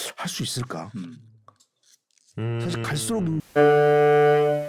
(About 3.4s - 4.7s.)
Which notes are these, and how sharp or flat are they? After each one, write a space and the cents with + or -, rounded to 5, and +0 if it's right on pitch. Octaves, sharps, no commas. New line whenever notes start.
D3 +10